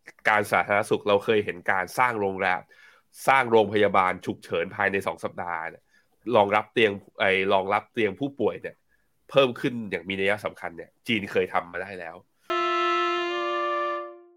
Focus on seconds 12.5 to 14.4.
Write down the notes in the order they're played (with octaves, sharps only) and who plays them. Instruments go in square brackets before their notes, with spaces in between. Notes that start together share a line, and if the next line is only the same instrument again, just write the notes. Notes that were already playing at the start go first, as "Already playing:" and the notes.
Already playing: [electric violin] F4 [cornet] E5
[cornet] D5